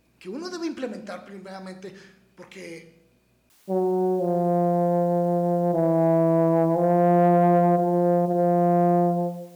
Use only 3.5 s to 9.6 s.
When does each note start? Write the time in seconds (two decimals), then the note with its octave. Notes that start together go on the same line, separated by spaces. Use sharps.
3.69 F#3
4.20 F3
5.74 E3
6.76 F3
7.78 F3
8.28 F3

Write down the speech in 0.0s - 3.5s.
que uno debe implementar primeramente, porque,